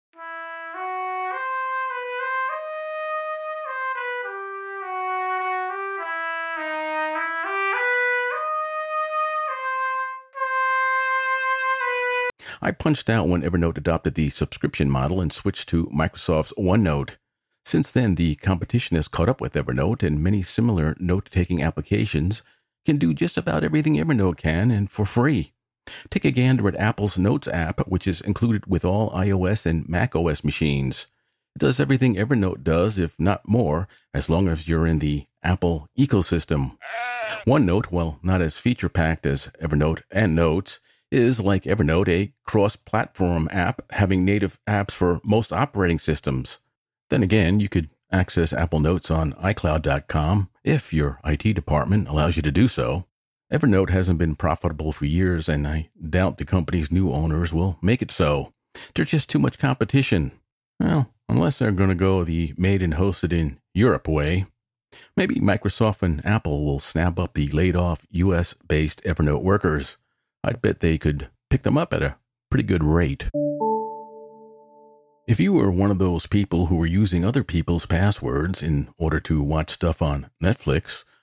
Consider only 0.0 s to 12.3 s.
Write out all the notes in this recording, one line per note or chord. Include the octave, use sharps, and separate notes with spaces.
E4
F#4
C5
B4
C5
D#5
C5
B4
G4
F#4
F#4
G4
E4
D#4
E4
G4
B4
D#5
C5
C5
B4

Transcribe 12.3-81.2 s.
I punched out when Evernote adopted the subscription model and switched to Microsoft's OneNote. Since then, the competition has caught up with Evernote, and many similar note taking applications can do just about everything Evernote can and for free. Take a gander at Apple's Notes app, which is included with all iOS and macOS machines. It does everything Evernote does, if not more, as long as you're in the Apple ecosystem. OneNote, while not as feature packed as Evernote and Notes, is like Evernote, a cross platform app having native apps for most operating systems. Then again, you could access Apple Notes on iCloud.com if your IT department allows you to do so. Evernote hasn't been profitable for years, and I doubt the company's new owners will make it so. There's just too much competition. Well, unless they're going to go the made and hosted in Europe way. Maybe Microsoft and Apple will snap up the laid off US based Evernote workers. I'd bet they could pick them up at a pretty good rate. If you were one of those people who were using other people's passwords in order to watch stuff on Netflix,